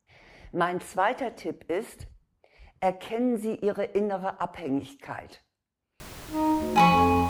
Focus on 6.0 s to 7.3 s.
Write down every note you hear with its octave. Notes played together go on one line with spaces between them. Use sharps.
D#4
D2
F3 G#5 B5 C#6
F2